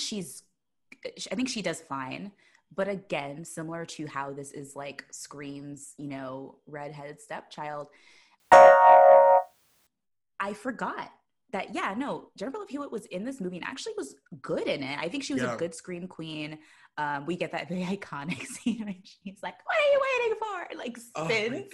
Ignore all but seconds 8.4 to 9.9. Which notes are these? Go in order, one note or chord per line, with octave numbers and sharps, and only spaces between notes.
C#5 D#5 F5 F#5 A#5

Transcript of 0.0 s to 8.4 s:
she's, I think she does fine. But again, similar to how this is like Scream's, you know, redheaded stepchild,